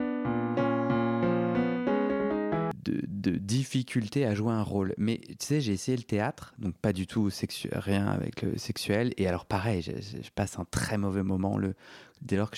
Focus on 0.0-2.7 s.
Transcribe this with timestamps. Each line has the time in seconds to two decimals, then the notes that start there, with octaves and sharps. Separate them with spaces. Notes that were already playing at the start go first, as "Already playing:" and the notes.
Already playing: B3 D4
0.25 A#2
0.57 A#2 C#4
0.90 A#2
1.22 F3
1.55 B3
1.87 G#3 C#4
2.10 C#4
2.20 G#3
2.30 D#4
2.52 E3 E4